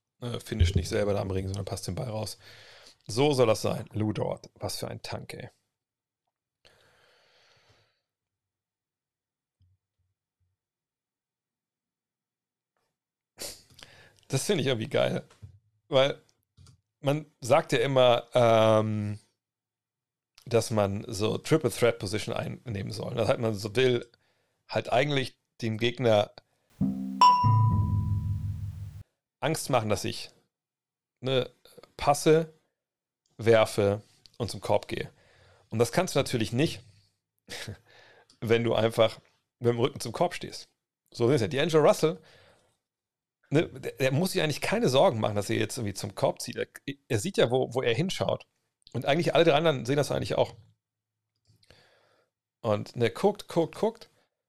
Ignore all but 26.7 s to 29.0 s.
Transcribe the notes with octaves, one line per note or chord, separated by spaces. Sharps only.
G3 C4
B5
A2 C#3
G1 E2 G#2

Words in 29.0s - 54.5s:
Angst machen, dass ich eine passe, werfe und zum Korb gehe. Und das kannst du natürlich nicht, wenn du einfach mit dem Rücken zum Korb stehst. So ist ja. Die Angel Russell ne, der, der, muss sich eigentlich keine Sorgen machen, dass er jetzt irgendwie zum Korb zieht. Er, er, sieht ja, wo, wo er hinschaut. Und eigentlich alle drei anderen sehen das eigentlich auch. Und ne, guckt, guckt, guckt.